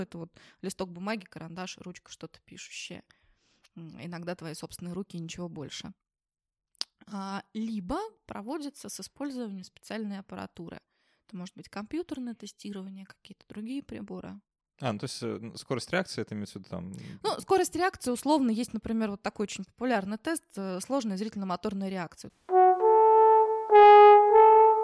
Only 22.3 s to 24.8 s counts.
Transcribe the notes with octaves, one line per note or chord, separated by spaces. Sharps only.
F#4
A4
G#4
A4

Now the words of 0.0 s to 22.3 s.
Это вот листок бумаги, карандаш, ручка, что-то пишущее. Иногда твои собственные руки и ничего больше. А, Либо проводится с использованием специальной аппаратуры. Это может быть компьютерное тестирование, какие-то другие приборы. А, ну то есть э, скорость реакции, это имеется в виду там... Ну, скорость реакции условно есть, например, вот такой очень популярный тест э, сложная зрительно-моторная реакция.